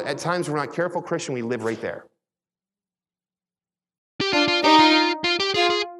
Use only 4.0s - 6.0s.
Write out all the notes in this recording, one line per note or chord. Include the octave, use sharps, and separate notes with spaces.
G4
D4 F4
F4
D#4 G4
F4
F4
G4
F4 G#4
G#4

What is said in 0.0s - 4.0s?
At times we're not careful, Christian, we live right there.